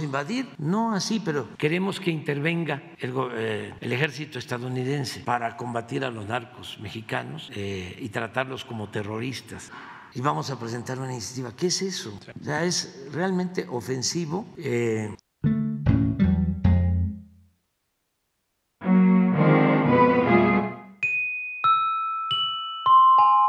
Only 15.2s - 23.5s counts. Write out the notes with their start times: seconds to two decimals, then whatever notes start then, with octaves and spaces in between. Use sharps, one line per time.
15.44 D3 A3
15.86 E1 D2 A2 C#4
16.19 E2 F#3 G3
16.64 F2 G#3
18.82 F#3 A#3
19.34 D3 D#3 F3 G#3 C4 D4
19.88 F2 B2 B3 B4
20.22 B2 G3 A3 F4 G#4
21.03 D#7
21.64 E6
22.31 F#7
22.86 C6
23.18 G#5